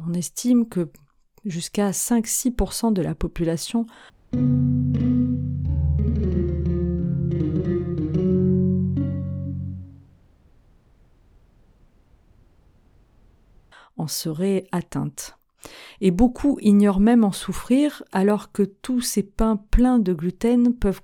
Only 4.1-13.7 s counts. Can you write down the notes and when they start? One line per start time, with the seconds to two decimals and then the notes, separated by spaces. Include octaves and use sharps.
4.33 F2 C#3 B3
4.94 A#3
5.00 B3
5.65 D#2 C#3
5.99 G#3
6.08 A#3
6.16 G#3
6.23 F#3
6.32 F3
6.48 F3
6.66 F3
6.98 F2 C#3
7.31 F3
7.40 D#3
7.56 F#3
7.65 F3
7.98 D#3
8.14 F#3
8.30 F#2 C#3
8.97 C#4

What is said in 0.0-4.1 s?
On estime que jusqu'à 5-6% de la population